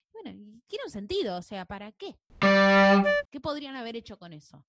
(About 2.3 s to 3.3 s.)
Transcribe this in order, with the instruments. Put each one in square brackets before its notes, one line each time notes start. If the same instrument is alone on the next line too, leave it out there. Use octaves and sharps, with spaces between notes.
[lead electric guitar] G3 [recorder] D5
[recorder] D5